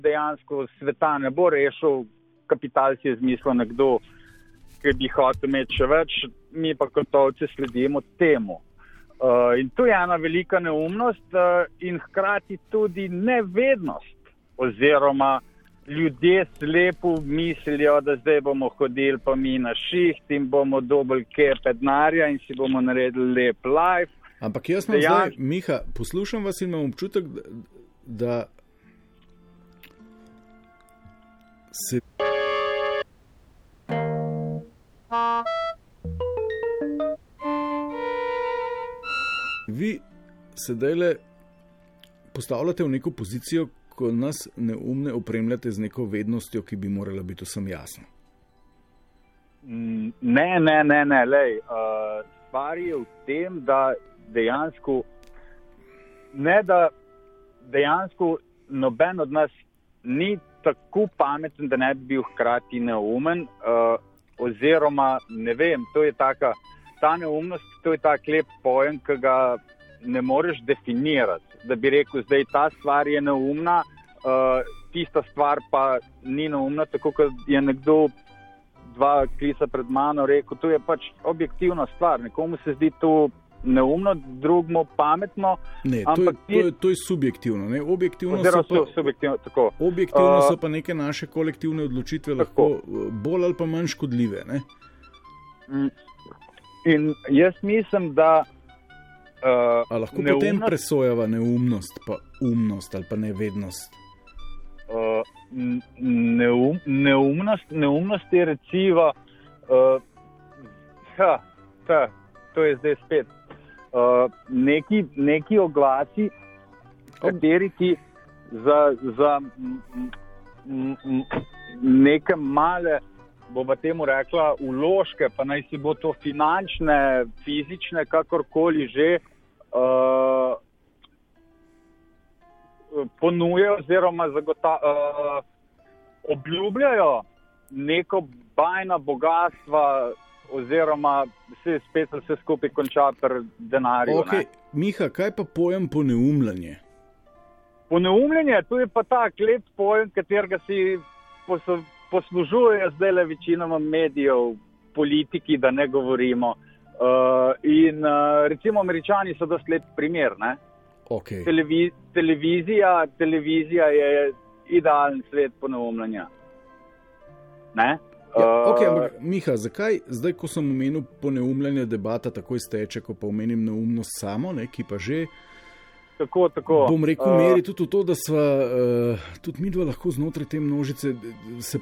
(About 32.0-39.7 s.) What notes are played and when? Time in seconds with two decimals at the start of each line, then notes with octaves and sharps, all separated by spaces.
32.20 G#4 C#5 D5
33.89 D#2 A#3
35.11 A#3
35.46 E5
36.05 E2
36.20 B4
36.37 A4
36.50 A#6
36.63 A#4
36.81 D4
37.00 D#5
37.41 D4 C6
37.93 A#4 B4
39.05 E6 F6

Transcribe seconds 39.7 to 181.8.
vi sedaj le postavljate v neko pozicijo, ko nas neumne opremljate z neko vednostjo, ki bi morala biti vsem jasna. Mm, Ne, ne, ne, ne. Lej, uh, stvar je v tem, da dejansko, ne da dejansko noben od nas ni tako pameten, da ne bi bil hkrati neumen. Uh, oziroma, ne vem, to je taka, ta neumnost, to je tak lep pojem, ki ga ne moreš definirati. Da bi rekel, da ta stvar je neumna, uh, tista stvar pa ni neumna, tako kot je nekdo dva klisa pred mano rekel, to je pač objektivna stvar. Nekomu se zdi to neumno, drugmu pametno. Ne, to je, to, je, to je subjektivno. Ne? Objektivno, so pa, subjektivno, tako. objektivno Uh, so pa neke naše kolektivne odločitve lahko eh, bolj ali pa manj škodljive. Ne? Mm. In jaz mislim, da. Uh, A lahko potem presojava neumnost, pa umnost ali pa nevednost. Uh, neum, neumnost, neumnost je recimo, uh, ha, ta, to je zdaj spet. Uh, neki, neki oglasi, kateri ti za, za m, m, neke male, bomo temu rekla, uložke, pa naj si bo to finančne, fizične, kakorkoli že. Uh, ponujajo oziroma zagota, uh, obljubljajo neko bajna bogatstva, oziroma se spet vse skupaj konča pri denarju. Okay. Miha, kaj pa pojem poneumljanje? Poneumljanje, to je pa tak lep pojem, katerega si pos- poslužujejo zdaj le večinoma medijev, politiki, da ne govorimo. Uh, in uh, recimo američani so dosti lep primer. Ne? Okay. Televi televizija, televizija je idealen svet poneumljanja. Ne? Ja, Uh, okay, ampak, Miha, zakaj zdaj, ko sem omenil poneumljanje, debata takoj steče, ko pa omenim neumnost samo, ne, ki pa že. Tako, tako. Bom rekel, Uh, meri tudi v to, da sva uh, tudi mi dva lahko znotraj te množice, se